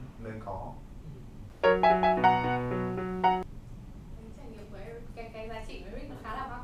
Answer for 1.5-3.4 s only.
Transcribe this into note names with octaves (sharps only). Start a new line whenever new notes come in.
F#3 A#4 C#5
E5 G#5
F#3
E5 G#5
B2
F#5 A#5
B2
F#3
F#3
F#3 F#5 A#5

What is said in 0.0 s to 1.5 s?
nên có.